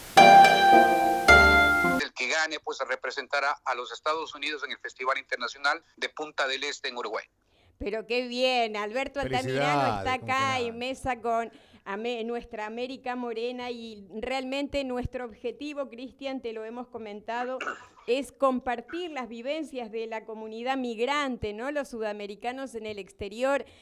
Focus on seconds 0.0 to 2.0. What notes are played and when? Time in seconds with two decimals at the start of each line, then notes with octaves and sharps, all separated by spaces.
0.17 E3 G3 A#3 F4 G5
0.44 G5
0.72 F3 A#3 E4
1.28 D2 D3 G3 D4 F4 F5
1.84 F3 C4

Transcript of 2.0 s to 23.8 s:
el que gane, pues representará a los Estados Unidos en el Festival Internacional de Punta del Este en Uruguay. Pero qué bien, Alberto Altamirano está acá en mesa con nuestra América Morena y realmente nuestro objetivo, Cristian, te lo hemos comentado, es compartir las vivencias de la comunidad migrante, ¿no? Los sudamericanos en el exterior.